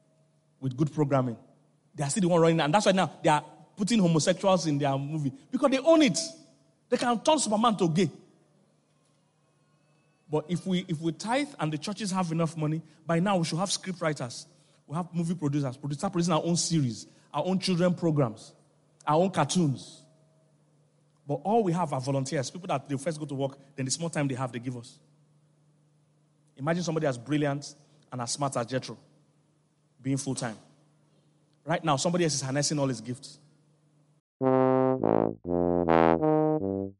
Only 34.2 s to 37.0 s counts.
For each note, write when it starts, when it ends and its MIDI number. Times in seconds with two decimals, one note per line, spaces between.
34.42 34.93 48
35.00 35.28 33
35.46 35.85 41
35.86 36.13 40
36.19 36.59 51
36.60 36.85 43